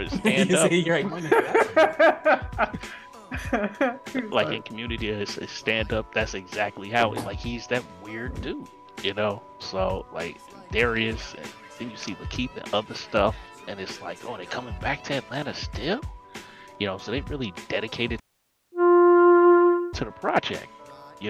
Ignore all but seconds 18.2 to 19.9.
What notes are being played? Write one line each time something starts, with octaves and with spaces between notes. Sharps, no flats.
F4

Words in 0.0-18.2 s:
I, Stand Up, you're right, my nigga. like in Community or s- Stand Up, that's exactly how it's like. He's that weird dude, you know. So like Darius, and then you see Lakeith and other stuff, and it's like, oh, they coming back to Atlanta still, you know. So they really dedicated